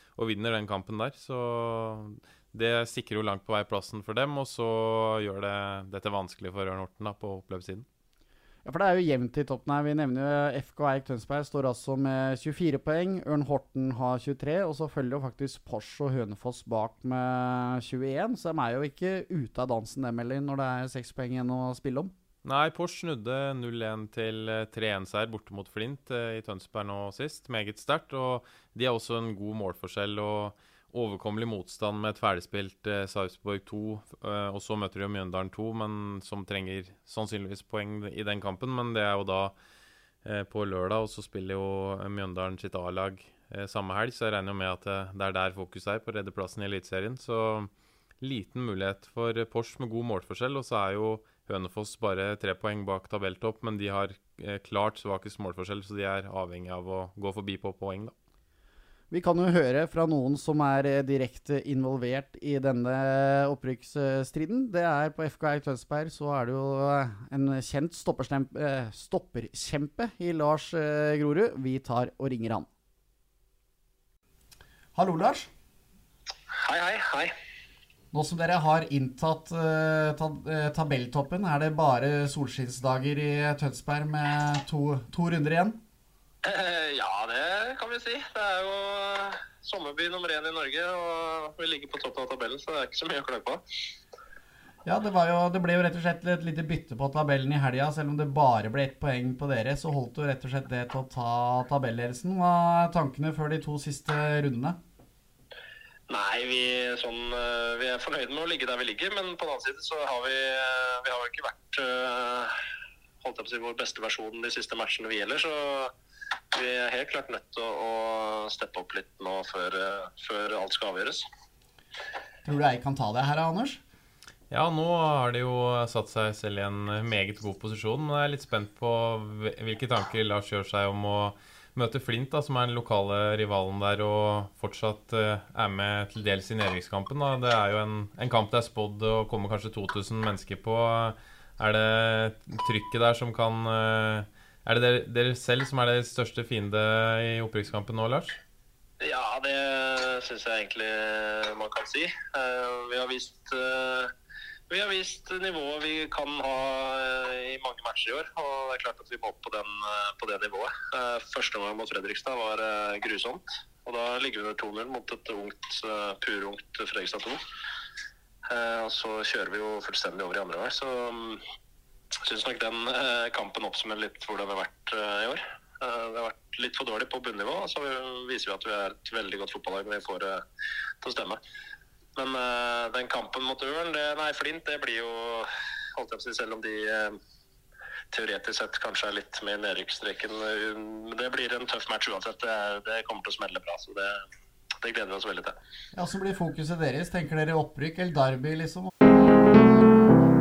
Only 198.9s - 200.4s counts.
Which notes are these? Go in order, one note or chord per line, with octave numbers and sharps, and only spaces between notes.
C2 C3 E3 G#3 C4
G#3 C4
G#3
C2 C3 F#3 A3
A3
C2 C3 E3